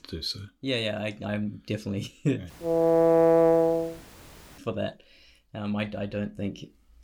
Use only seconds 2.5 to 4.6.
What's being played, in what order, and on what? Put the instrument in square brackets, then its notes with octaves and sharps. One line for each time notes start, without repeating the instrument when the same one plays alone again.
[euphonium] E3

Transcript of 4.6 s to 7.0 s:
for that. Um, I, I don't think